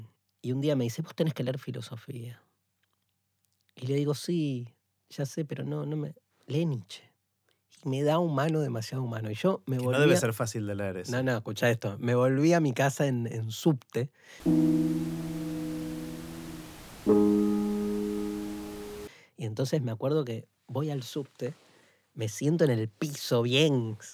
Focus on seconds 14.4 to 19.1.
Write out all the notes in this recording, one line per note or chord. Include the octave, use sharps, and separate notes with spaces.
E3 B3 D#4
G#3 D#4 G#4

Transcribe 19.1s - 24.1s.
y entonces me acuerdo que voy al subte, me siento en el piso bien,